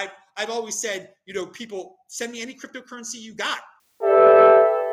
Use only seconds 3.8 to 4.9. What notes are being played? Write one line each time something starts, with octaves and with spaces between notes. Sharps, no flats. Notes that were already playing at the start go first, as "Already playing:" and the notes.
G4 A4 B4 D5 E5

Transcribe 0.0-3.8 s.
I've, I've always said, you know, people send me any cryptocurrency you got.